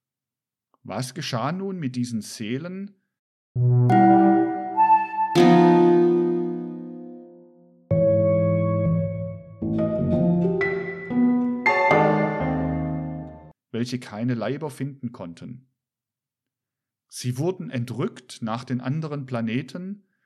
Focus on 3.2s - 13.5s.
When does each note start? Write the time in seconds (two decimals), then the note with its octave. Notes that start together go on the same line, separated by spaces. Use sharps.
3.56 B2
3.90 G3 E4 F#5
4.75 A5
5.35 F3 B3 D#4
7.91 G#2 E3 C#5
9.62 A1
9.78 D#5
9.98 F#1
10.13 F3
10.44 G4
10.61 B6
11.10 B3
11.66 F#4 G#4 C#5 A5 C7
11.91 D3 D#3 G#3 D5
12.40 D#2 C4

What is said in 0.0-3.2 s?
Was geschah nun mit diesen Seelen,